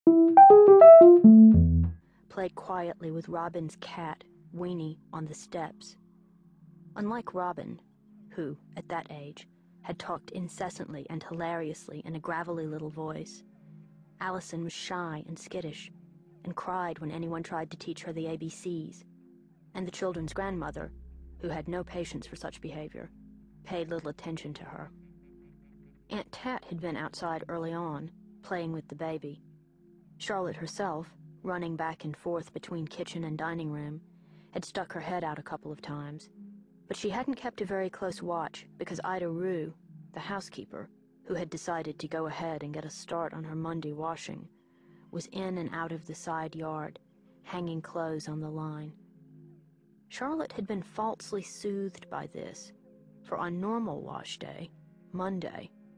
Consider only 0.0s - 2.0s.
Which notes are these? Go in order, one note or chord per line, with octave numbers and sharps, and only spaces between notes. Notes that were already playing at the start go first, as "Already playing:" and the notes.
E4
G5
G#4
G4
E5
F4
A3
E2